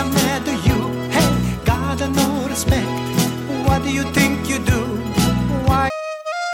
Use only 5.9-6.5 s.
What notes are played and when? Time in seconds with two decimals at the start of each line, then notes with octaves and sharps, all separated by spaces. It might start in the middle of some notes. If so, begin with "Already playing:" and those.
Already playing: D#5
6.25 D#5
6.32 F5